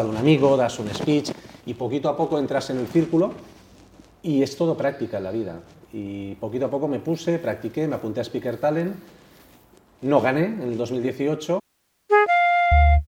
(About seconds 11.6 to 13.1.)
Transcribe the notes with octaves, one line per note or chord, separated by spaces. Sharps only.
G#4
F5
D2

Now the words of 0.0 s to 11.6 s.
de un amigo, das un speech y poquito a poco entras en el círculo y es todo práctica en la vida. Y poquito a poco me puse, practiqué, me apunté a Speaker Talent, no gané en el 2018,